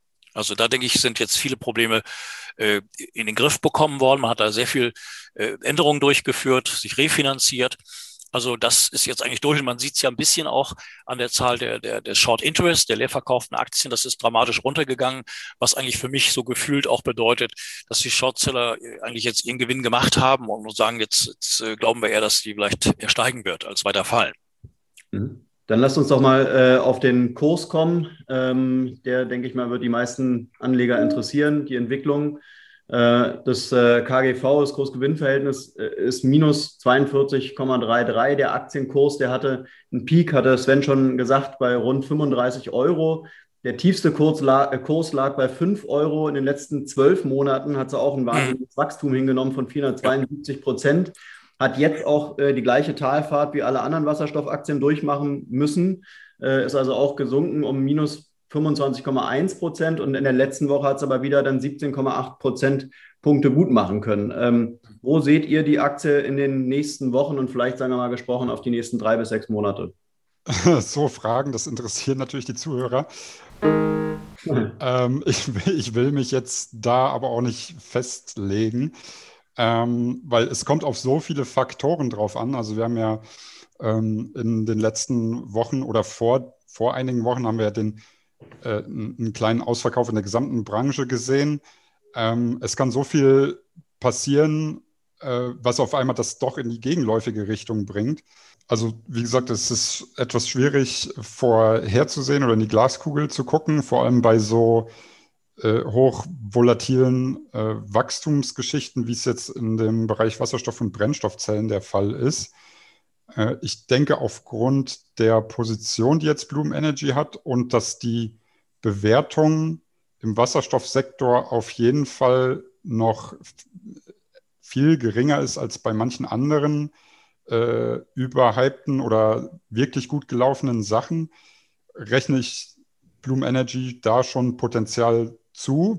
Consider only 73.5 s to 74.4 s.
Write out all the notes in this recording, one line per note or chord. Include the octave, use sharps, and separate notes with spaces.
D#3 G#3